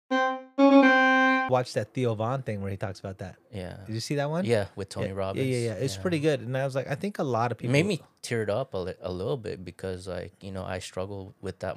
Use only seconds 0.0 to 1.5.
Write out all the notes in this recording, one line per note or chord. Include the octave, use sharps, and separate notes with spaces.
C4
C#4
C#4
C4